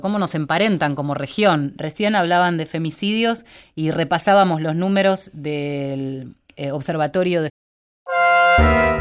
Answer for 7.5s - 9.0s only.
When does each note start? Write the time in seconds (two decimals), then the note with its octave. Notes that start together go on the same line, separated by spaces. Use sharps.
8.08 C5 F5
8.58 D#2 B3 A#4 E5